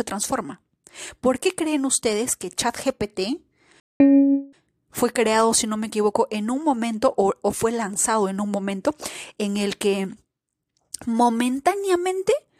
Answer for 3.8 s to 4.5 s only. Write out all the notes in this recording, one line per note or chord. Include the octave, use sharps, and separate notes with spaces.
C#4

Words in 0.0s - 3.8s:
transforma. ¿Por qué creen ustedes que ChatGPT